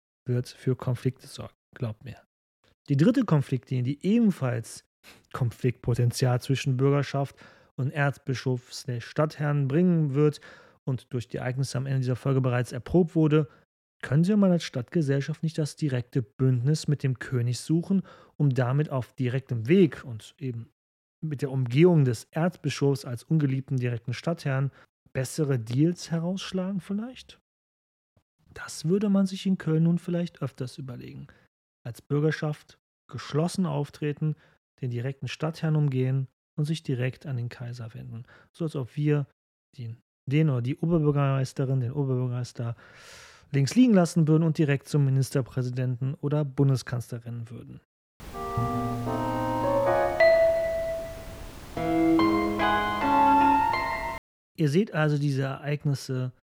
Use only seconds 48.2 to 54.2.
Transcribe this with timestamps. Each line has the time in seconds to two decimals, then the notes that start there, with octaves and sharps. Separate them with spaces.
48.33 A#3 G4
48.57 A#2 B3
49.06 A3 C4 D#4
49.63 C#5 A5
49.86 F4 D#5 F#5 G#5 D6
50.20 E5
51.77 E3 F5
52.19 G#2 G#4 C6
52.59 E4 G#4 F#5 C6
53.01 F3 C#4 A5
53.41 F4 A#5
53.73 E5 C6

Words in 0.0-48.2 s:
wird für Konflikte sorgen, glaubt mir. Die dritte Konfliktlinie, die ebenfalls Konfliktpotenzial zwischen Bürgerschaft und Erzbischofs der Stadtherren bringen wird und durch die Ereignisse am Ende dieser Folge bereits erprobt wurde, können Sie mal als Stadtgesellschaft nicht das direkte Bündnis mit dem König suchen, um damit auf direktem Weg und eben mit der Umgehung des Erzbischofs als ungeliebten direkten Stadtherrn bessere Deals herausschlagen vielleicht? Das würde man sich in Köln nun vielleicht öfters überlegen. Als Bürgerschaft geschlossen auftreten, den direkten Stadtherrn umgehen und sich direkt an den Kaiser wenden. So als ob wir den, den oder die Oberbürgermeisterin, den Oberbürgermeister links liegen lassen würden und direkt zum Ministerpräsidenten oder Bundeskanzlerin würden.